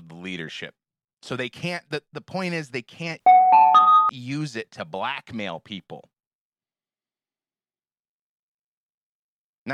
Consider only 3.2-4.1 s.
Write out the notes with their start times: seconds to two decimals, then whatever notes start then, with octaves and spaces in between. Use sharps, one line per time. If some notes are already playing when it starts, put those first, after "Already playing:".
3.26 F#5
3.52 A5
3.75 D#6